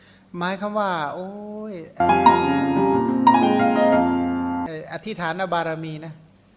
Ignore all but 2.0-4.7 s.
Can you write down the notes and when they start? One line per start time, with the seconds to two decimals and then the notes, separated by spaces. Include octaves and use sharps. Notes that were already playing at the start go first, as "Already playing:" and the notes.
Already playing: F2 F5
2.08 G3 G#5
2.26 F2 A#5
2.43 C#3
2.59 F2
2.76 G3
2.93 A#2
3.08 C4
3.25 A#2 A#5
3.34 G#5
3.42 G#3 G5
3.58 A#2 F5
3.76 C4 D#5
3.92 F2 F5